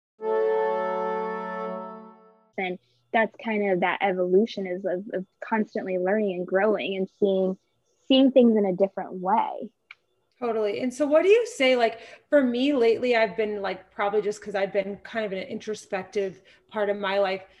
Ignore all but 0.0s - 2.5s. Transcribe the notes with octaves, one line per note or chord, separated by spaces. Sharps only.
F#3 A3 A4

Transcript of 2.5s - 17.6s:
And that's kind of that evolution is of, of constantly learning and growing and seeing seeing things in a different way. Totally. And so, what do you say? Like, for me lately, I've been like, probably just because I've been kind of an introspective part of my life